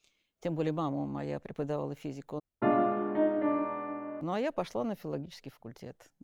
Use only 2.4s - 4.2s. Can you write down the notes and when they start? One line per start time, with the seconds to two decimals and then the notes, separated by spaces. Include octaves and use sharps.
2.62 B2 G#3 D4 F4
3.15 D#4
3.41 D4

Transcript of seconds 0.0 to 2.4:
Тем более мама моя преподавала физику.